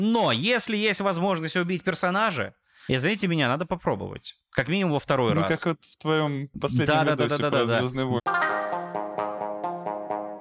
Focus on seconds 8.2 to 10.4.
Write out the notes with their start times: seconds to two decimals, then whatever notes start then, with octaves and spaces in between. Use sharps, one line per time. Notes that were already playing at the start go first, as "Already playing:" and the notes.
8.26 F3 G4
8.34 F4
8.41 D#4 G4
8.49 G#2
8.72 F3
8.95 G#2
9.18 G#2
9.41 G#2
9.64 F3
9.86 G#2
10.10 G#2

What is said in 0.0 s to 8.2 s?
Но если есть возможность убить персонажа, Извините меня, надо попробовать. Как минимум во второй ну, раз. как вот в твоем последнем да, да, да, да, да, да, Звездные войны.